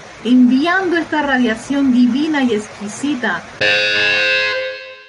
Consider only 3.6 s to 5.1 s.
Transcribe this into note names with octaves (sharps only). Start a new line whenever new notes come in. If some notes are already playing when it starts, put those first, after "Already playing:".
C5 D#5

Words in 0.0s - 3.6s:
enviando esta radiación divina y exquisita